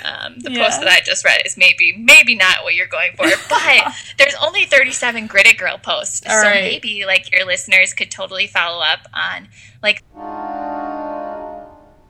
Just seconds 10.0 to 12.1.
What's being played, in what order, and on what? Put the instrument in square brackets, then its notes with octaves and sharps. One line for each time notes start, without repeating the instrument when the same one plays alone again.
[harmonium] G#3 D4 D#4 F4 F#4